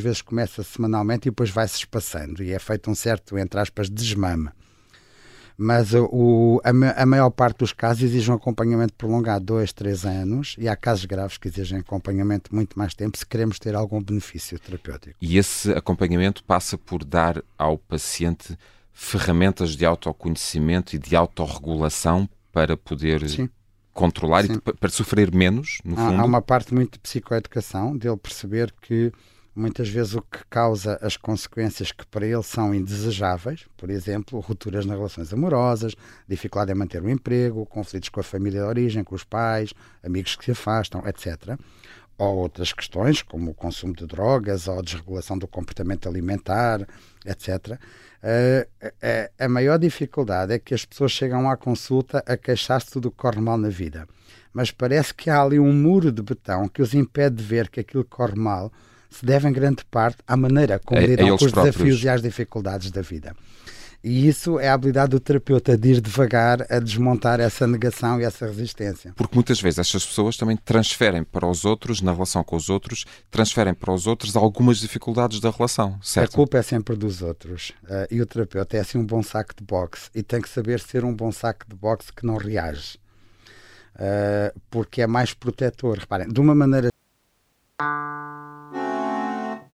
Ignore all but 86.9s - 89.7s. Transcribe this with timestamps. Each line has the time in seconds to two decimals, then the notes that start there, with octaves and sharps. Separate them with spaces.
87.80 D3
88.73 A3 C4 C#4 F#4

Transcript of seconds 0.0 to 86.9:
vezes começa semanalmente e depois vai-se espaçando e é feito um certo, entre aspas, desmame mas o, a, a, maior parte dos casos exige um acompanhamento prolongado, dois, três anos, e há casos graves que exigem acompanhamento muito mais tempo se queremos ter algum benefício terapêutico. E esse acompanhamento passa por dar ao paciente ferramentas de autoconhecimento e de autorregulação para poder Sim. controlar Sim. e para sofrer menos, no há, fundo? Há uma parte muito de psicoeducação, dele perceber que muitas vezes o que causa as consequências que para ele são indesejáveis, por exemplo, rupturas nas relações amorosas, dificuldade em manter o emprego, conflitos com a família de origem, com os pais, amigos que se afastam, etc. Ou outras questões, como o consumo de drogas ou a desregulação do comportamento alimentar, etc. Uh, a, a maior dificuldade é que as pessoas chegam à consulta a queixar-se de tudo que corre mal na vida. Mas parece que há ali um muro de betão que os impede de ver que aquilo corre mal se deve em grande parte à maneira como lidam com os próprios. desafios e às dificuldades da vida. E isso é a habilidade do terapeuta de ir devagar a desmontar essa negação e essa resistência. Porque muitas vezes estas pessoas também transferem para os outros, na relação com os outros, transferem para os outros algumas dificuldades da relação, certo? A culpa é sempre dos outros. Uh, e o terapeuta é assim um bom saco de boxe e tem que saber ser um bom saco de boxe que não reage. Uh, porque é mais protetor. Reparem, de uma maneira